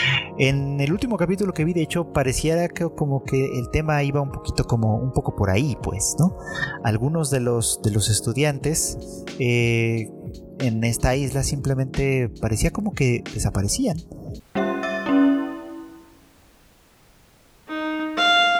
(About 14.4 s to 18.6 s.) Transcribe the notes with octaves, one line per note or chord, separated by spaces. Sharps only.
G3 C#4 G4 E5
E5 E6 A6
C#4 E4
D#4
F5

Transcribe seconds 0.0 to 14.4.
En el último capítulo que vi, de hecho, pareciera que como que el tema iba un poquito como un poco por ahí, pues, ¿no? Algunos de los de los estudiantes eh, en esta isla simplemente parecía como que desaparecían.